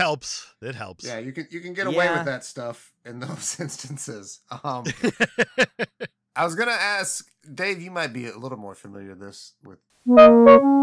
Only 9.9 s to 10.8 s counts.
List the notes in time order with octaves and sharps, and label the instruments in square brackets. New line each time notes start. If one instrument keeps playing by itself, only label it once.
[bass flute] B3
[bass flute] A#3 [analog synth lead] D#5
[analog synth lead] C#5
[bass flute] C#4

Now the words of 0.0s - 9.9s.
helps. It helps. yeah, you can you can get away Yeah. with that stuff in those instances. Um I was gonna ask Dave, you might be a little more familiar with this with